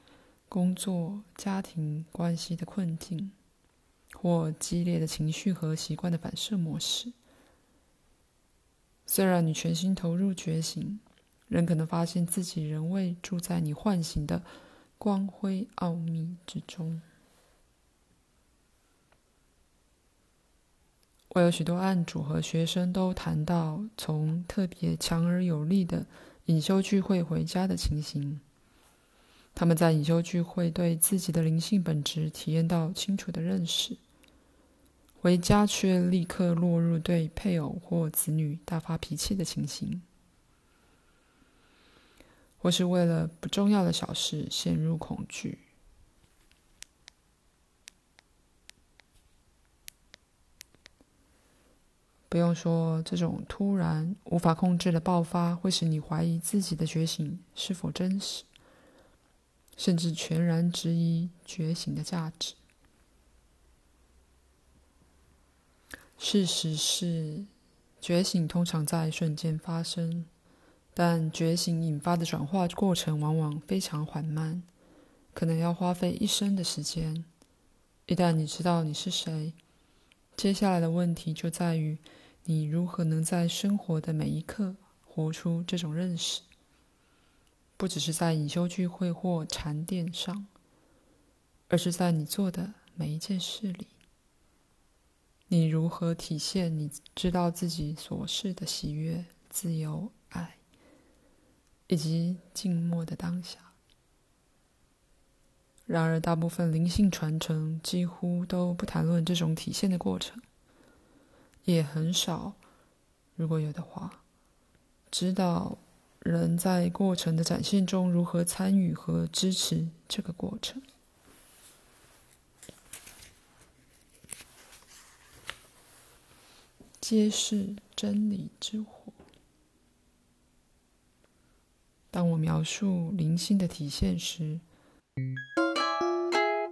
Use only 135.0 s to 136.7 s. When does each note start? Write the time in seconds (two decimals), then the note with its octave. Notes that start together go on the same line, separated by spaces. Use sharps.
135.17 C3
135.37 G#6
135.57 E4 C#5 F5 C6
135.76 D5 E5 G#5
136.01 F4
136.32 G#4 E5 C6